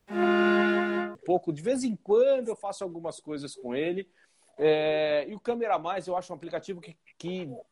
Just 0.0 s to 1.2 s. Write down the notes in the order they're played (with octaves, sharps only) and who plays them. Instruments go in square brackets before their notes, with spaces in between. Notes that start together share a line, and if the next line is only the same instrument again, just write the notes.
[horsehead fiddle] G#3 F4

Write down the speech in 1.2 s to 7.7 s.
pouco. De vez em quando eu faço algumas coisas com ele. É, e o Câmera Mais eu acho um aplicativo que, que